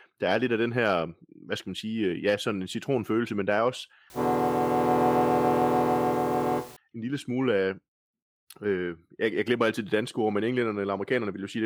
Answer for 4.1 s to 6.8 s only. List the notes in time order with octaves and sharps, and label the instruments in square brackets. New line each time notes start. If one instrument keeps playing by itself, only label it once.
[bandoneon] E2 B2 D3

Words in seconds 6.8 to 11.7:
en lille smule af, øh, jeg, jeg glemmer altid det danske ord, men englænderne eller amerikanerne vil jo sige